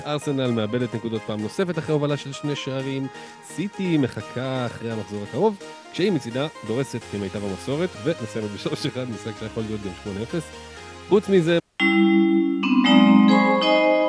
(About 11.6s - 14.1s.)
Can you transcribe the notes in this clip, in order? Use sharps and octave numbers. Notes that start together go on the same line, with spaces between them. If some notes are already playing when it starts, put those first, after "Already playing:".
G3 C#4 E4
B3 C4 D4
F#3 G#3 C4 D#4 D5 A#5
G#4 C5 G#5 B5 C#6
D#4 C5 D#5 G#5 B5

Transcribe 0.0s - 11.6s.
ארסנל מאבדת נקודות פעם נוספת אחרי הובלה של שני שערים. סיטי מחכה אחרי המחזור הקרוב, כשהיא מצידה דורסת כמיטב המסורת, ומסיימת בשלוש אחד, משחק שיכול להיות גם 8-0. חוץ מזה,